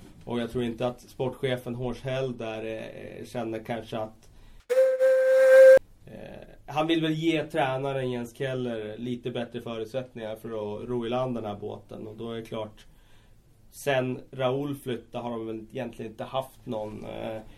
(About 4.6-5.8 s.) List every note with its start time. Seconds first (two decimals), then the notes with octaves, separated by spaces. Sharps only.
4.70 B4
4.75 C5
4.99 C5